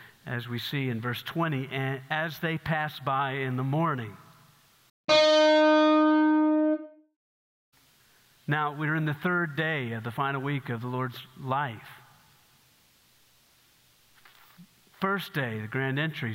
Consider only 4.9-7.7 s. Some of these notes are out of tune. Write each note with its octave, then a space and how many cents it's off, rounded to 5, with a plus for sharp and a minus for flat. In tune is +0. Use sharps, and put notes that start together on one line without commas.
D#4 -20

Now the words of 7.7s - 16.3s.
Now, we're in the third day of the final week of the Lord's life. First day, the grand entry.